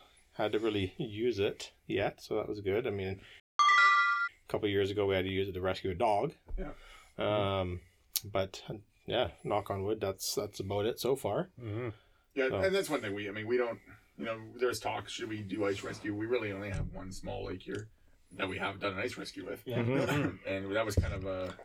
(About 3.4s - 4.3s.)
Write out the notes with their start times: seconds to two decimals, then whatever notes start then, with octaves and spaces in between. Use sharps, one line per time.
3.59 D6
3.68 B6
3.78 F6